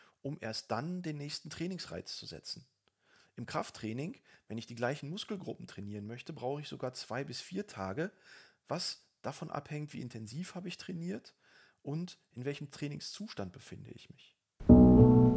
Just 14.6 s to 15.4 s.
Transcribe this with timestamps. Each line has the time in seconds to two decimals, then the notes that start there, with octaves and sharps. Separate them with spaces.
14.69 B1
14.97 B2 A3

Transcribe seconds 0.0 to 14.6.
um erst dann den nächsten Trainingsreiz zu setzen. Im Krafttraining, wenn ich die gleichen Muskelgruppen trainieren möchte, brauche ich sogar zwei bis vier Tage, was davon abhängt, wie intensiv habe ich trainiert und in welchem Trainingszustand befinde ich mich.